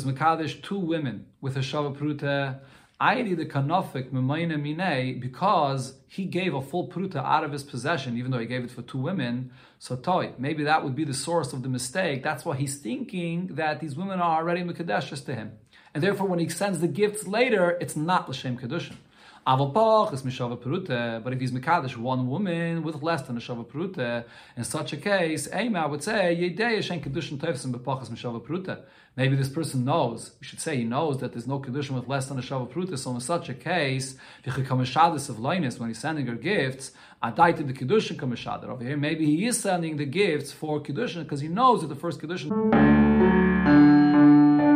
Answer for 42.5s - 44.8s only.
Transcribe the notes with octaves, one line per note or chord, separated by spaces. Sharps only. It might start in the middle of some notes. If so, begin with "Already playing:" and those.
Already playing: G#3 A3
D2
F#3
D3
D3
D4